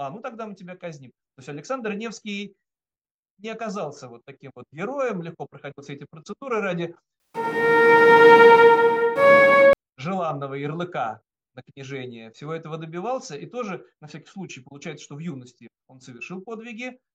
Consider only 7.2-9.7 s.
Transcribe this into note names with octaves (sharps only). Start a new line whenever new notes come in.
A#4
C#5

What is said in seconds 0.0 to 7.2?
А, ну тогда мы тебя казним. То есть Александр Невский не оказался вот таким вот героем, легко проходил все эти процедуры ради